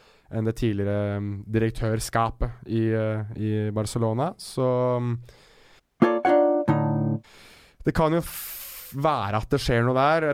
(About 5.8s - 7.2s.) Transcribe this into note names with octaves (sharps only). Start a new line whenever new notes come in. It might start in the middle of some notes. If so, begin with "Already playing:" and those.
A#3 F4 A4 C#5 D5
D4 D#4 F4 C#5 F#5
A2 D3 D#4